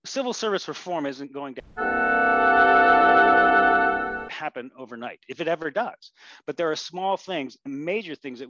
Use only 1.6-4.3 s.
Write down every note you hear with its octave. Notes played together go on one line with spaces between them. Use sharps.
C2 G2 A#3 A4 F#5